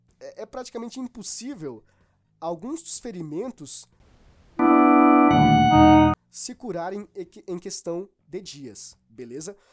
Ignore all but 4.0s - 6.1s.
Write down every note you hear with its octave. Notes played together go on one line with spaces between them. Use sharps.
B3 D4 E4
D#1 D2 F#5
E1 D#4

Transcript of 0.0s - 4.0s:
é, é praticamente impossível alguns dos ferimentos